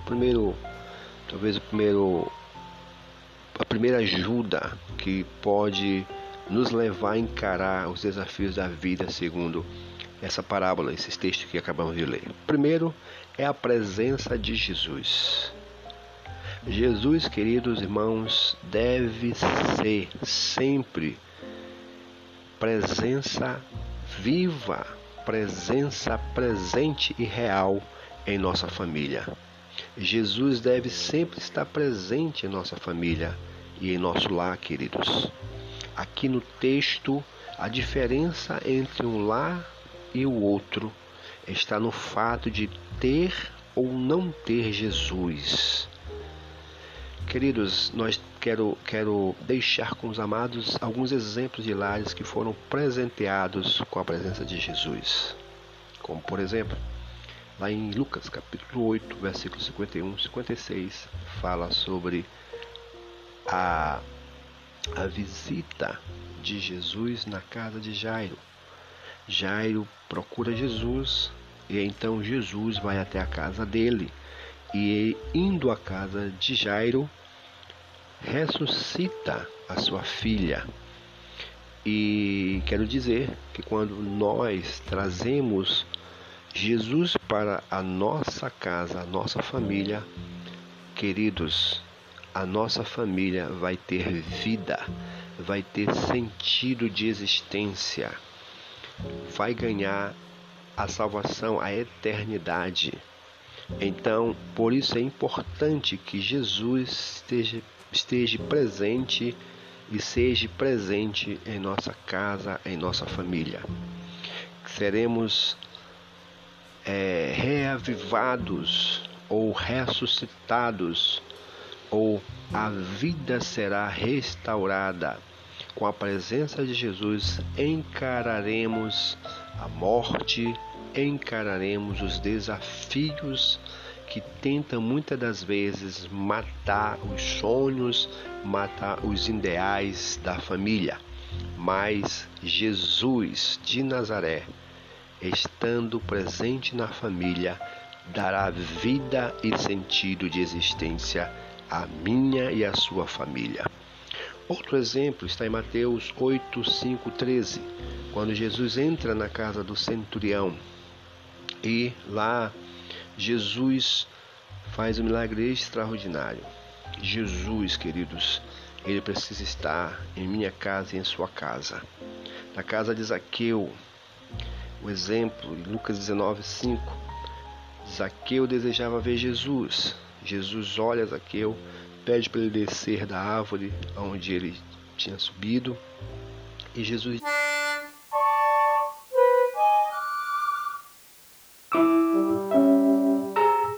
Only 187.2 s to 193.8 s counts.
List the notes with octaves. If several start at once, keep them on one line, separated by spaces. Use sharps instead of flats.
D4
D5 A5 C#6
B4 C5 B5
D#5 G#5 D6
D6 F6 F#6
E4 D6 E6
G3
C#4 E5
G#4 A#5 E6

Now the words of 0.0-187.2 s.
primeiro talvez o primeiro a primeira ajuda que pode nos levar a encarar os desafios da vida segundo essa parábola, esses textos que acabamos de ler. Primeiro é a presença de Jesus. Jesus, queridos irmãos, deve ser sempre presença viva, presença presente e real em nossa família. Jesus deve sempre estar presente em nossa família e em nosso lar, queridos. Aqui no texto, a diferença entre um lar e o outro está no fato de ter ou não ter Jesus. Queridos, nós quero, quero deixar com os amados alguns exemplos de lares que foram presenteados com a presença de Jesus. Como por exemplo, Lá em Lucas capítulo 8, versículos 51 e 56, fala sobre a, a visita de Jesus na casa de Jairo. Jairo procura Jesus e então Jesus vai até a casa dele e indo à casa de Jairo ressuscita a sua filha. E quero dizer que quando nós trazemos Jesus para a nossa casa, a nossa família, queridos, a nossa família vai ter vida, vai ter sentido de existência, vai ganhar a salvação, a eternidade. Então, por isso é importante que Jesus esteja, esteja presente e seja presente em nossa casa, em nossa família. Seremos é, reavivados ou ressuscitados, ou a vida será restaurada. Com a presença de Jesus, encararemos a morte, encararemos os desafios que tentam muitas das vezes matar os sonhos, matar os ideais da família. Mas Jesus de Nazaré, estando presente na família, dará vida e sentido de existência à minha e à sua família. Outro exemplo está em Mateus 8, 5, 13, quando Jesus entra na casa do centurião e lá Jesus faz um milagre extraordinário. Jesus, queridos, ele precisa estar em minha casa e em sua casa. Na casa de Zaqueu, o exemplo, em Lucas 19, 5. Zaqueu desejava ver Jesus. Jesus olha Zaqueu, pede para ele descer da árvore onde ele tinha subido. E Jesus